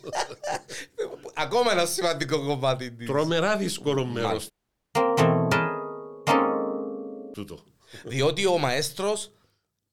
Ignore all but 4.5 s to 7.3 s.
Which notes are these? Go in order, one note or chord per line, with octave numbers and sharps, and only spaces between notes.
A#3 C4
B2 E3 A3 C4
G#4 A#4 B4 C#5 D#5 A5
G#3 A#3 C4 C#4 D#4 A4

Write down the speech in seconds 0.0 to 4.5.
Ακόμα ένα σημαντικό κομμάτι της. Τρομερά δύσκολο μέρος Μάλιστα.